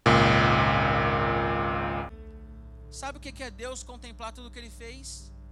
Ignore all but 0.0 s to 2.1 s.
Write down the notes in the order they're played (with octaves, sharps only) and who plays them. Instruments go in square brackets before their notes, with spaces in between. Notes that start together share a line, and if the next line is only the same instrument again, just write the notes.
[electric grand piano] G#1 C#2 A#2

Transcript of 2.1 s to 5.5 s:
Sabe o que é Deus contemplar tudo o que ele fez?